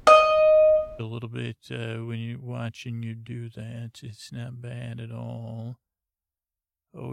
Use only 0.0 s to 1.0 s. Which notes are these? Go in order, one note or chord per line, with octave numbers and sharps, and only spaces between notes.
D#5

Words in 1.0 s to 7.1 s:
a little bit uh, when you're watching you do that. It's not bad at all. Oh,